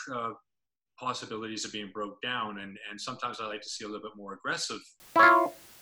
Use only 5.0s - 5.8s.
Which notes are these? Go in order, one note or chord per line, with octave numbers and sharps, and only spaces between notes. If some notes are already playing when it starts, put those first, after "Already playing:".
E4 F4 C#5